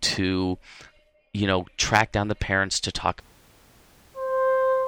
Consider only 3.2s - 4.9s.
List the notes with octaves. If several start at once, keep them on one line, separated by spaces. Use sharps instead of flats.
C5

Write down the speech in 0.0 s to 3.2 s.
to you know track down the parents to talk